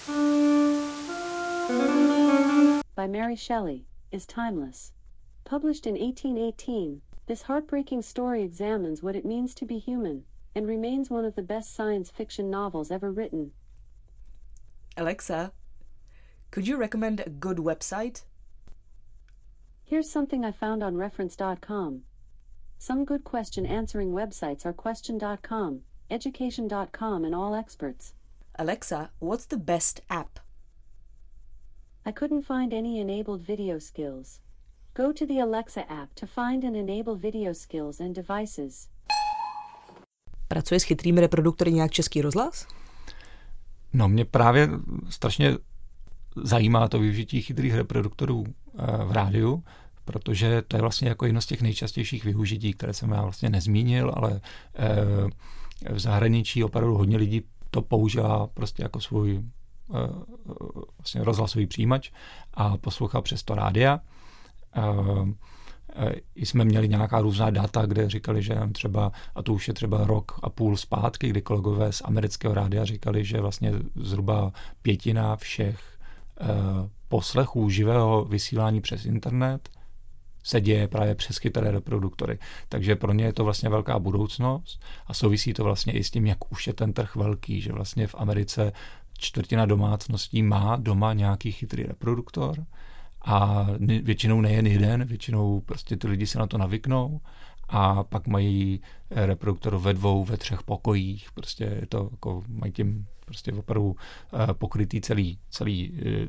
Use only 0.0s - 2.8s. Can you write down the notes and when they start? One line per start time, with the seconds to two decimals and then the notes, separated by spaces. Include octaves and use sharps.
0.08 D4
1.08 F4
1.69 B3
1.79 C#4
1.88 D4
2.09 D4
2.28 C#4
2.48 D4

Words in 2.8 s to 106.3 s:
by Mary Shelley, is timeless. Published in 1818, this heartbreaking story examines what it means to be human and remains one of the best science fiction novels ever written. Alexa, could you recommend a good website? Here's something I found on reference.com. Some good question answering websites are question.com, education.com, and all experts. Alexa, what's the best app? I couldn't find any enabled video skills. Go to the Alexa app to find and enable video skills and devices. Pracuje s chytrými reproduktory nějak český rozhlas? No mě právě strašně zajímá to využití chytrých reproduktorů eh, v rádiu, protože to je vlastně jako jedno z těch nejčastějších využití, které jsem já vlastně nezmínil, ale eh, v zahraničí opravdu hodně lidí to používá prostě jako svůj eh, vlastně rozhlasový přijímač a poslouchá přes to rádia. Jsme měli nějaká různá data, kde říkali, že třeba, a to už je třeba rok a půl zpátky, kdy kolegové z amerického rádia říkali, že vlastně zhruba pětina všech poslechů živého vysílání přes internet se děje právě přes chytré reproduktory. Takže pro ně je to vlastně velká budoucnost a souvisí to vlastně i s tím, jak už je ten trh velký, že vlastně v Americe čtvrtina domácností má doma nějaký chytrý reproduktor a většinou nejen jeden, většinou prostě ty lidi se na to navyknou a pak mají reproduktor ve dvou, ve třech pokojích, prostě je to jako, mají tím prostě opravdu eh, pokrytý celý, celý eh,